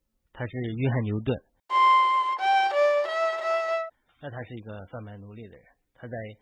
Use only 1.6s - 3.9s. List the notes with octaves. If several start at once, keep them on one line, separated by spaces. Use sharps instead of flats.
C6
G5
D5
E5
E5